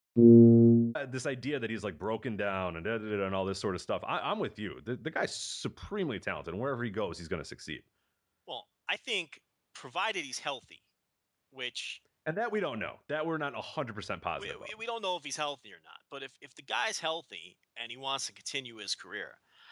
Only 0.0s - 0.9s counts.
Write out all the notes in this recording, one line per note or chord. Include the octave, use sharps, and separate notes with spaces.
A#2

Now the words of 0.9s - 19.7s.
this idea that he's like broken down and and all this sort of stuff. I, I'm with you. The, the guy's supremely talented, wherever he goes, he's going to succeed. I think provided he's healthy, which And that we don't know. That we're not 100% positive. we, we don't know if he's healthy or not. But if if the guy's healthy and he wants to continue his career,